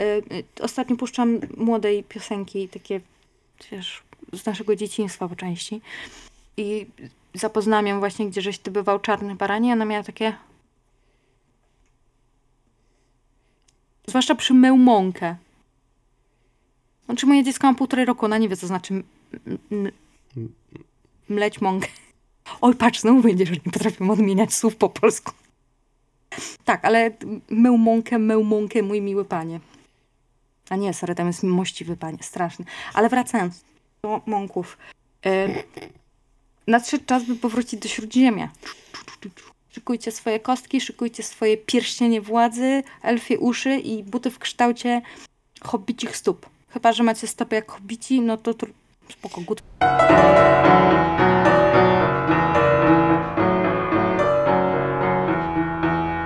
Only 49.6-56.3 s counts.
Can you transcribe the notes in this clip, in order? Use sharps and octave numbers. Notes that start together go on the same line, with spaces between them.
F#1 F#5
E5
E2 D3 F#3
D5
F#1 E5
E2 D3 F#3
E2
B2 F#3
E2 D5
B2 F#3
F#1
E2 E3
F#1 D5
E2 E3
A1
A2 F#3
A1
A2 F#3
F#1 D5
F#2 F#3
F#1
F#2 F#3
E2
E3
E2